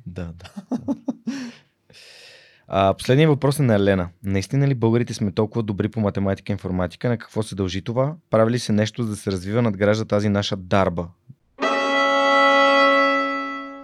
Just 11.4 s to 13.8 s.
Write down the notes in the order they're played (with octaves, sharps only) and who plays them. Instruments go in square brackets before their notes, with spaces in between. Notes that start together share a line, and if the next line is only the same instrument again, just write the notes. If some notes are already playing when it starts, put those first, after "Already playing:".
[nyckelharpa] C#4 E5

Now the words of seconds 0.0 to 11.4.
Да, да. А, последният въпрос е на Елена. Наистина ли българите сме толкова добри по математика и информатика? На какво се дължи това? Прави ли се нещо за да се развива, надгражда тази наша дарба?